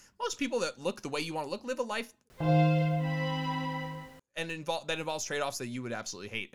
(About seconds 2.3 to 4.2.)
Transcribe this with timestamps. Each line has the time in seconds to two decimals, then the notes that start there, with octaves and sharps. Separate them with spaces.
2.40 D#3 C5 F5
3.00 C4 B5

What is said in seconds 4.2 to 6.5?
and involve that involves trade-offs that you would absolutely hate.